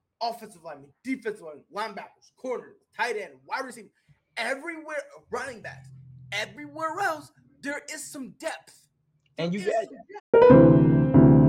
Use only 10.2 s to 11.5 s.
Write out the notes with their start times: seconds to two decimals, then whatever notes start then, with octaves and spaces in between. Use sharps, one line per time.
10.34 A#4
10.42 B4
10.49 D2 C3 E3 C4 C5
11.14 D2 C3 E3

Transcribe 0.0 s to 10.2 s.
offensive linemen, defensive linemen, linebackers, corners, tight end, wide receiver, everywhere, running backs, everywhere else, there is some depth. And you got